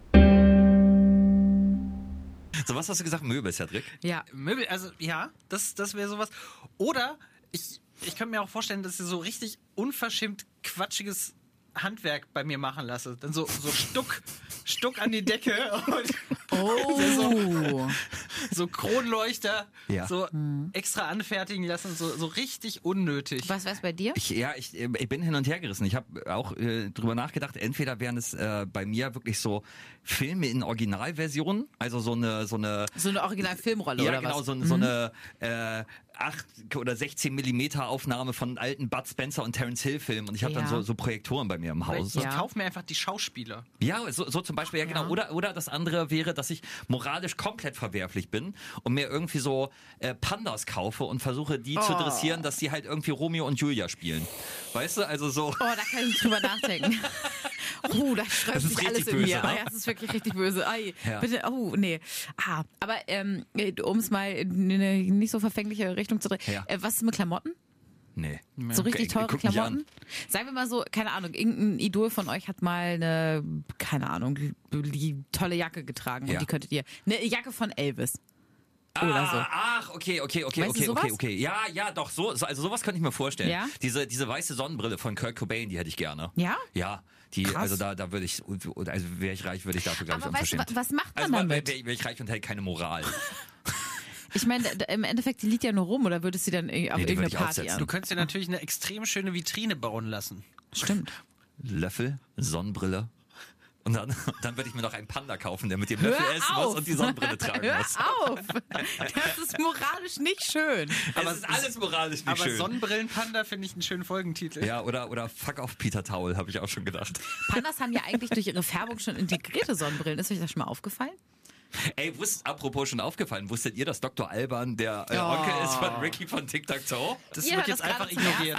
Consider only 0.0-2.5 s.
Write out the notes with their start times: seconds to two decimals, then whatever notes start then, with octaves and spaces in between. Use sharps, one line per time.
0.14 D2 G3 C4